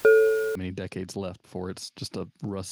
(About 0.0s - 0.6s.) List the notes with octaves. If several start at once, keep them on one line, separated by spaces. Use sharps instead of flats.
A4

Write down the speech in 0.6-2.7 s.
many decades left before it's just a rust